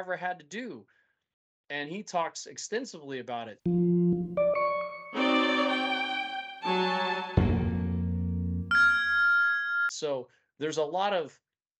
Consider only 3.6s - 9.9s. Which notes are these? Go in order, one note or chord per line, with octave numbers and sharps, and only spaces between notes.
F3
D5
C#6
C4 D#4 F#4 C#5 D5
G5
F#3 G3 G#5 A5
F2 A#3
F6 G#6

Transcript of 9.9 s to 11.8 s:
So there's a lot of,